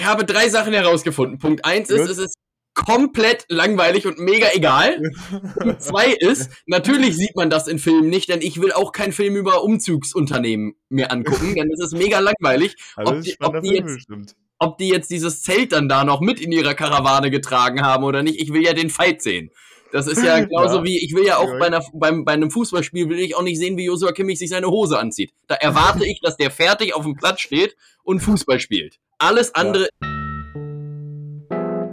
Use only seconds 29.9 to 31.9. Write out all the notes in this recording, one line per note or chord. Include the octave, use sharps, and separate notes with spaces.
D2 E6 A#6
D3
F3 G3 B3 G#4 E5